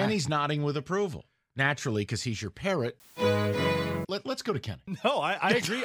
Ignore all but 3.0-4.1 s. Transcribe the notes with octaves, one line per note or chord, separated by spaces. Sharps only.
G#2 G#3 B4
F#2 C#3 E3 G#3 B4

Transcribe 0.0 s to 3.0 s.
Kenny's nodding with approval. Naturally, because he's your parrot.